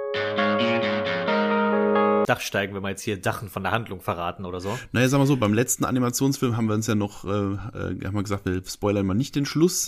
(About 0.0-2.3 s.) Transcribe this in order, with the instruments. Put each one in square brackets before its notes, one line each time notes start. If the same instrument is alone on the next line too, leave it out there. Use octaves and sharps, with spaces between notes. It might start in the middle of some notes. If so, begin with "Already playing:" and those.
Already playing: [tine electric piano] G#4 C#5
[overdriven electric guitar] G#2
[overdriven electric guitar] G#2 [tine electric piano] C#5 F5
[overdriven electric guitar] A#2
G#2
F2
[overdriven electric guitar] G#2 [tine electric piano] A#4 D#5
[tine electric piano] A#4 D#5
G#4 C#5
G#4 C#5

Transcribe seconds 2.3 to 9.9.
Dach steigen, wenn wir jetzt hier Sachen von der Handlung verraten oder so. Naja, sagen wir so, beim letzten Animationsfilm haben wir uns ja noch, äh, äh, haben wir gesagt, wir spoilern mal nicht den Schluss.